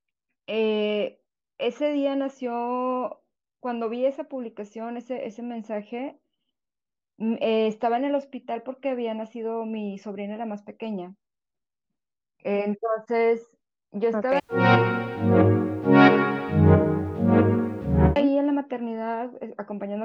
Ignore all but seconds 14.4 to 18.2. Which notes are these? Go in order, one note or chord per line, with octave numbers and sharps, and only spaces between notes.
A#2 F#3 C4 F#4 A#4
G#2 F#3 A#3
C#3 G#3 C#4 F#4 A#4
F#2 D#3 G#3
G#2 F#3 A#3
D#2 C#3 F#3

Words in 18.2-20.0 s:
ahí en la maternidad eh, acompañando